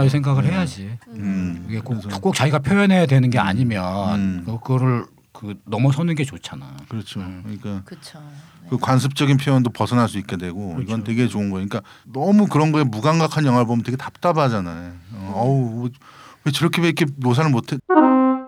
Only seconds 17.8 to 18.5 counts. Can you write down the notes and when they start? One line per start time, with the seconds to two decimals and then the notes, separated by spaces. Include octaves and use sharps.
17.90 F#4
17.95 D#4
18.01 C4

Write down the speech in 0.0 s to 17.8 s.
이 생각을 네. 해야지. 음. 이게 꼭, 꼭 자기가 표현해야 되는 게 아니면 음. 그- 그거를 그 넘어서는 게 좋잖아. 그렇죠. 그러니까 그렇죠. 그 관습적인 표현도 벗어날 수 있게 되고 그렇죠. 이건 되게 좋은 거예요. 그러니까 너무 그런 거에 무감각한 영화를 보면 되게 답답하잖아요. 어, 어우 뭐, 왜 저렇게 왜 이렇게 묘사를 못해?